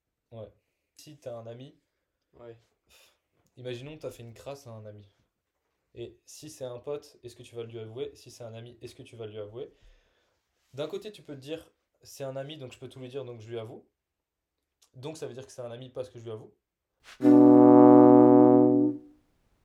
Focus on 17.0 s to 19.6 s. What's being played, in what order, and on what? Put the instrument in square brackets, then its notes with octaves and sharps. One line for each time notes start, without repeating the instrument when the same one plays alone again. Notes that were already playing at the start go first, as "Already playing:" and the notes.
[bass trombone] B2 [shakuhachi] D4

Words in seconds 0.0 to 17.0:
ouais. Si t'as un ami, Ouais. imaginons que t'as fait une crasse à un ami. Et si c'est un pote, est-ce que tu vas lui avouer? Si c'est un ami, est-ce que tu vas lui avouer? D'un côté, tu peux te dire, c'est un ami, donc je peux tout lui dire, donc je lui avoue. Donc ça veut dire que c'est un ami parce que je lui avoue.